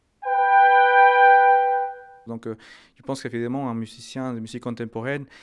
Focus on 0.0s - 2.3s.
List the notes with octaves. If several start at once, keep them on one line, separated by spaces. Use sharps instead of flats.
B4 G5